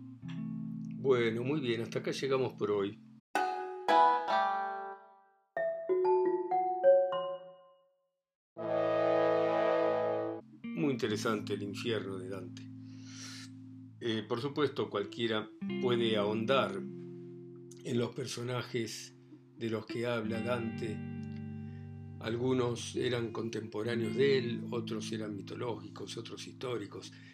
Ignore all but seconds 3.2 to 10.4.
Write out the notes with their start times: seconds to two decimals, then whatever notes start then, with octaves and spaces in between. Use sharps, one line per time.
3.35 F#4 G#4
3.88 B3 E4 B4 G#5
4.28 G3 A3 G4
5.57 E5
5.89 F#4
6.05 A5
6.25 F4
6.51 F#5
6.84 C#5
7.12 C6
8.59 A2 E3 D#5